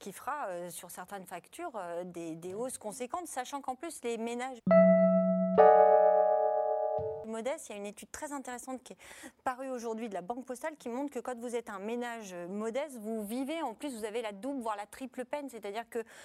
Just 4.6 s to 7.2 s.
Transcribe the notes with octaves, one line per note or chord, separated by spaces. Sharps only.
F#3 E5
A4 D5 D#5 F#5 G#5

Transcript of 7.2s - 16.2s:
modestes, il y a une étude très intéressante qui est parue aujourd'hui de la Banque Postale qui montre que quand vous êtes un ménage modeste, vous vivez, en plus, vous avez la double, voire la triple peine, c'est-à-dire que